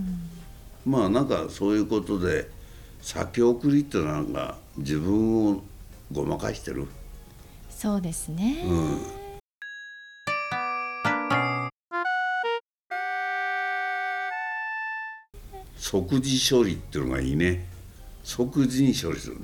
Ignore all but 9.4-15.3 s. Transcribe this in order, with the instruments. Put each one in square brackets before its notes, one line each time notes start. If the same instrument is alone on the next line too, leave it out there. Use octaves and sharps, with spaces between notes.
[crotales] G#6
[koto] D5 [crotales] D6 D7
[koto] B3
A#3 D4 B4
[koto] B2 C#4 [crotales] D#6 C7
[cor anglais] F4
F#5
A#4
[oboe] G4 [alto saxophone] F#5
[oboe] A5